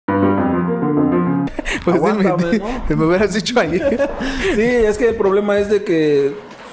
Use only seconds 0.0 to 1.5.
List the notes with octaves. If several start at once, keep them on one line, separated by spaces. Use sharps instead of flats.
G2
G3
F2
F3
A#3
D3
F2
F3
C#3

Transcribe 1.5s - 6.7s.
Pues aguántame, me, ¿no? me hubieras dicho ayer. Sí, es que el problema es de que